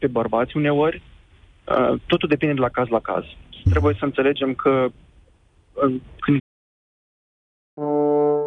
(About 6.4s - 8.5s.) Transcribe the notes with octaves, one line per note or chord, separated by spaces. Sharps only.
D3